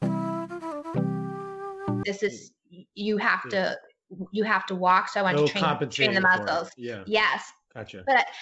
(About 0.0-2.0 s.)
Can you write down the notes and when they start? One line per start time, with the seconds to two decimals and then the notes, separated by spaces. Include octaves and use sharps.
0.02 C3 E3 G3 C4 E4 F4
0.49 F4
0.60 E4
0.72 D4
0.83 E4
0.94 C3 E3 G3 C4 G4
1.88 A#2 G3 D4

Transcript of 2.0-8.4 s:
this is you have yeah. to you have to walk. So I wanted no to train, train the muscles. Yeah. Yes. Gotcha. But